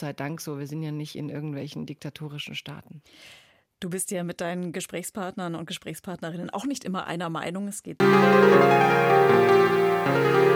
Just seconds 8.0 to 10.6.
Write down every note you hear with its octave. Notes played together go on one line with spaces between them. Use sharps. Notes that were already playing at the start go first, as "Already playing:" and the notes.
Already playing: C#3 G3 F4 G4
G#4
C5
C5
A#4
C#3 F3 C#5
F5
G#5
G5
A#4
G4
A#2 F3 G4
G4
G4
C#3 F3
A#4
G#4
G4